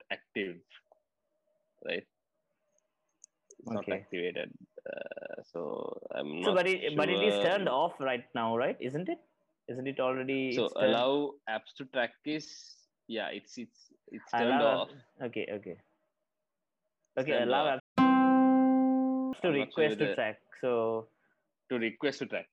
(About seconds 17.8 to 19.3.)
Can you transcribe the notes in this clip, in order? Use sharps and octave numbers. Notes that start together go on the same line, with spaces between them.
C4